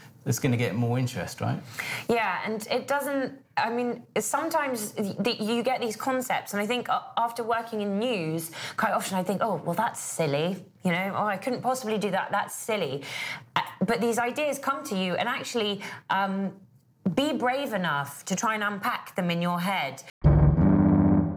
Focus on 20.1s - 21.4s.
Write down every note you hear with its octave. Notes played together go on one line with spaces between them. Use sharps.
G#1 C#2 D3 E3
E2 G2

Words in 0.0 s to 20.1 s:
it's going to get more interest, right? Yeah, and it doesn't. I mean, sometimes you get these concepts, and I think after working in news, quite often I think, oh, well, that's silly. You know, oh, I couldn't possibly do that. That's silly. Uh, But these ideas come to you, and actually. Um, be brave enough to try and unpack them in your head.